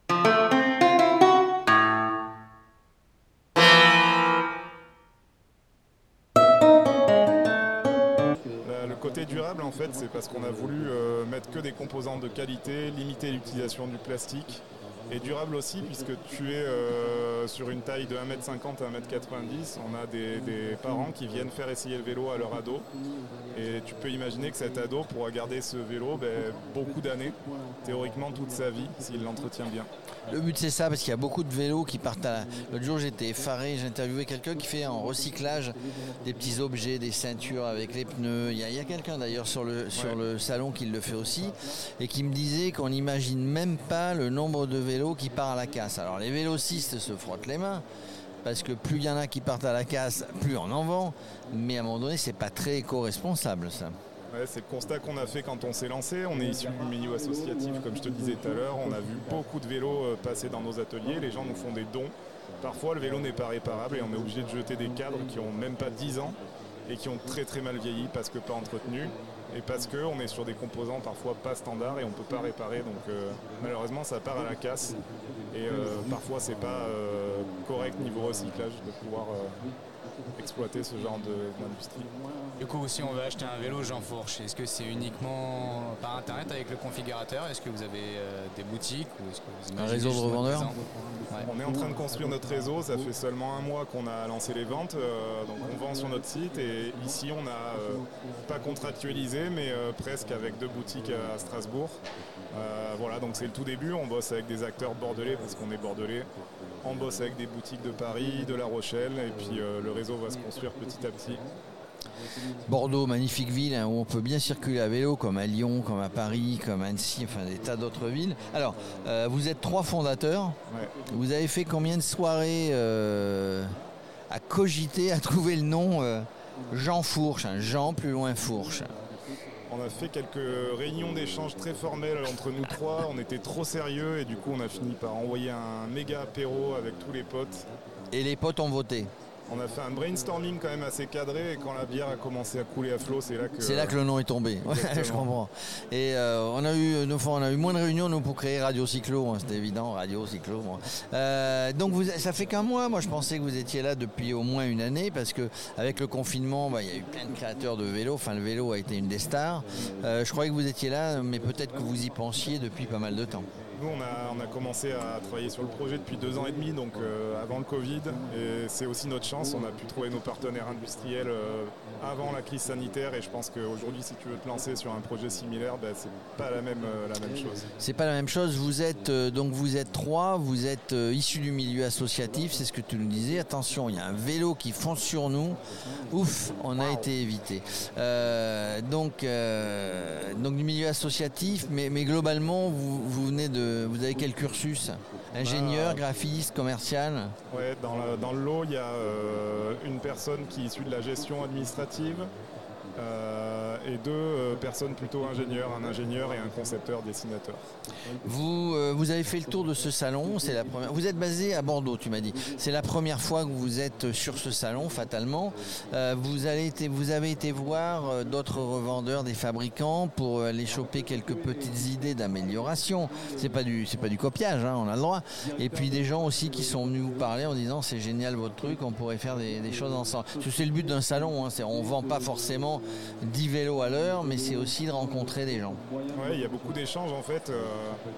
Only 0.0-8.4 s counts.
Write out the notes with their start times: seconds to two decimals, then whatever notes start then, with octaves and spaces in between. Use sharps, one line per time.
0.09 F3
0.25 A3
0.51 C4
0.81 F4
0.99 E4
1.21 F#4
1.67 A2
3.56 E3 F3 A#3
6.36 E5
6.61 D#4
6.85 C#4
7.08 G#3
7.27 D#4
7.45 A3
7.85 C#4
8.18 D3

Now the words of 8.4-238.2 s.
la- le côté durable, en fait, c'est parce qu'on a voulu mettre que des composantes de qualité, limiter l'utilisation du plastique. Et durable aussi, puisque tu es euh, sur une taille de 1m50 à 1m90. On a des, parents qui viennent faire essayer le vélo à leur ado. Et tu peux imaginer que cet ado pourra garder ce vélo ben, beaucoup d'années, théoriquement toute sa vie, s'il l'entretient bien. Le but c'est ça parce qu'il y a beaucoup de vélos qui partent à la... L'autre jour j'étais effaré, j'ai interviewé quelqu'un qui fait en recyclage des petits objets, des ceintures avec les pneus. Il y a, quelqu'un d'ailleurs sur le, sur le salon qui le fait aussi et qui me disait qu'on n'imagine même pas le nombre de vélos qui part à la casse. Alors les vélocistes se frottent les mains parce que plus il y en a qui partent à la casse, plus on en vend. Mais à un moment donné c'est pas très éco-responsable ça. C'est le constat qu'on a fait quand on s'est lancé. On est issu du milieu associatif, comme je te disais tout à l'heure. On a vu beaucoup de vélos euh, passer dans nos ateliers. Les gens nous font des dons. Parfois, le vélo n'est pas réparable et on est obligé de jeter des cadres qui ont même pas 10 ans et qui ont très très mal vieilli parce que pas entretenus et parce qu'on est sur des composants parfois pas standards et on peut pas réparer. Donc euh, malheureusement, ça part à la casse et euh, parfois c'est pas euh, correct niveau recyclage de pouvoir exploiter ce genre d'industrie. Du coup, si on veut acheter un vélo Jean Fourche, est-ce que c'est uniquement par internet avec le configurateur? Est-ce que vous avez euh, des boutiques ou est-ce que vous imaginez réseau de revendeurs? Ouais. On est en train de construire notre réseau, ça fait seulement un mois qu'on a lancé les ventes, euh, donc on vend sur notre site et ici on a euh, pas contractualisé mais euh, presque avec deux boutiques à Strasbourg. Euh, voilà, donc c'est le tout début, on bosse avec des acteurs bordelais parce qu'on est bordelais. On bosse avec des boutiques de Paris, de La Rochelle et puis euh, le réseau va se construire petit à petit. Bordeaux, magnifique ville hein, où on peut bien circuler à vélo, comme à Lyon, comme à Paris, comme à Annecy, enfin des tas d'autres villes. Alors, euh, vous êtes trois fondateurs. Ouais. Vous avez fait combien de soirées euh, à cogiter, à trouver le nom euh, Jean Fourche, hein, Jean plus loin Fourche? On a fait quelques réunions d'échange très formelles entre nous trois. On était trop sérieux et du coup on a fini par envoyer un méga apéro avec tous les potes. Et les potes ont voté? On a fait un brainstorming quand même assez cadré et quand la bière a commencé à couler à flot, c'est là que. C'est là que le nom est tombé. Ouais, je comprends. Et euh, on a eu, nous, on a eu moins de réunions nous pour créer Radio Cyclo, hein, c'était évident, Radio Cyclo. bon. Euh, donc vous, ça fait qu'un mois. Moi, je pensais que vous étiez là depuis au moins une année parce que avec le confinement, bah, il y a eu plein de créateurs de vélos. Enfin, le vélo a été une des stars. Euh, je croyais que vous étiez là, mais peut-être que vous y pensiez depuis pas mal de temps. Nous, on a, on a commencé à travailler sur le projet depuis deux ans et demi, donc euh, avant le Covid. Et c'est aussi notre chance. On a pu trouver nos partenaires industriels euh, avant la crise sanitaire. Et je pense qu'aujourd'hui, si tu veux te lancer sur un projet similaire, ben, c'est pas la même, euh, la même chose. C'est pas la même chose. Vous êtes donc vous êtes trois, vous êtes issus du milieu associatif, c'est ce que tu nous disais. Attention, il y a un vélo qui fonce sur nous. Ouf, on a été évité. Donc donc du milieu associatif, mais, mais globalement vous, vous venez de vous avez quel cursus Ingénieur, Bah, graphiste, commercial. Ouais, dans, le- dans le lot, il y a euh, une personne qui est issue de la gestion administrative euh, et deux euh, personnes plutôt ingénieurs, un ingénieur et un concepteur dessinateur. Vous, euh, vous avez fait le tour de ce salon, c'est la première. Vous êtes basé à Bordeaux, tu m'as dit. C'est la première fois que vous êtes sur ce salon, fatalement. Euh, vous, allez vous avez été voir euh, d'autres revendeurs, des fabricants, pour euh, aller choper quelques petites idées d'amélioration. C'est pas du, c'est pas du copiage, hein, on a le droit. Et puis des gens aussi qui sont venus vous parler en disant c'est génial votre truc, on pourrait faire des, choses ensemble. C'est le but d'un salon. Hein, on vend pas forcément 10 à l'heure, mais c'est aussi de rencontrer des gens. Ouais, il y a beaucoup d'échanges en fait, euh,